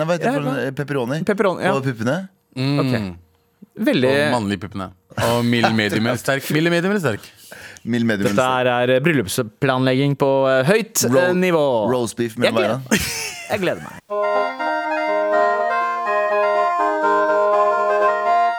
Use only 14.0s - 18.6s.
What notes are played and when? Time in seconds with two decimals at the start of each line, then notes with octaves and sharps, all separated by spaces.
14.10 G#3
14.22 F5 A#5
14.34 C4
14.59 D#4 F5 A#5
14.83 D#4
14.91 G#5
14.96 F5 A#5
15.07 G#3
15.32 A#3 A#4 D#5
15.57 A#3 D#5
15.69 C5 F5
15.81 F4
16.05 G#3 D#5 G#5
16.30 G#3 G#5
16.42 F5 A#5
16.54 F4
16.79 D#4 G#4
17.03 G#3 A#4
17.28 G#3 A#4
17.52 F4 G#4
17.71 A#4
17.77 G#3
17.89 G#4 C5
18.01 F4 C5
18.07 A#4 D#5
18.25 A#3 F5 A#5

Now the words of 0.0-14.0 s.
Nei, hva heter det Ja, pepperoni? Pepperoni, ja. Og puppene? Ok. Veldig Og mannlige puppene. Og mild medium eller sterk. Mild medium eller sterk. Mild medium. Dette er, er bryllupsplanlegging på eh, høyt eh, Ro- nivå. Rose beef mellom øynene. jeg gleder meg.